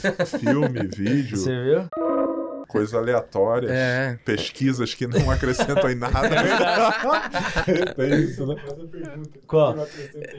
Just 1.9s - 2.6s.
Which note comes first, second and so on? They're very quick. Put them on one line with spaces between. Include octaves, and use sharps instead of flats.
D#5 E4 B4 C5 C#4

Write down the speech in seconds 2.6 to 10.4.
coisas aleatórias, é. pesquisas que não acrescentam em nada. Tem isso, né? Qual?